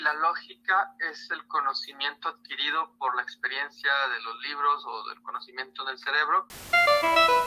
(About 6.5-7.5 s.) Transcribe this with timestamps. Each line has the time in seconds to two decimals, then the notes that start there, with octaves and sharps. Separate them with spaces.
6.73 F5
6.87 D5
7.03 E4
7.16 E5
7.28 B4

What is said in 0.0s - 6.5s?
la lógica es el conocimiento adquirido por la experiencia de los libros o del conocimiento del cerebro,